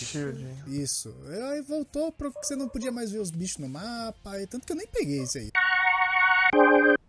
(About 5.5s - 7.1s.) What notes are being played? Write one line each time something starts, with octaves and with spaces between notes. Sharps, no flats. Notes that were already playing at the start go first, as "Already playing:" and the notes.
F#5 A#5 C#6
D4 G#4 C5 G5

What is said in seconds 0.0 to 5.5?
Shield. Isso. Aí voltou pro que você não podia mais ver os bichos no mapa, e tanto que eu nem peguei isso aí.